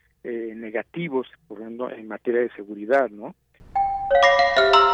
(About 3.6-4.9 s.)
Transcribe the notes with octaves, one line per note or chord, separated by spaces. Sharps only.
G5
C#5 F5
B5 D6 A#6 C7
F5
G4 C5 E5 F6
A#5 C6 E6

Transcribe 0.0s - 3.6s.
eh, negativos, por ejemplo, en materia de seguridad, ¿no?